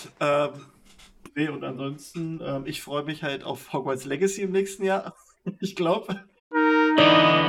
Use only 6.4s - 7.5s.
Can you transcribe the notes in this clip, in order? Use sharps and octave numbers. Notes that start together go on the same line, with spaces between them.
D#4 A#4
D3 E3 B3 D5 D#5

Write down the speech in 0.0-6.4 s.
Ähm, nee, und ansonsten, ähm, ich freue mich halt auf Hogwarts Legacy im nächsten Jahr. ich glaube.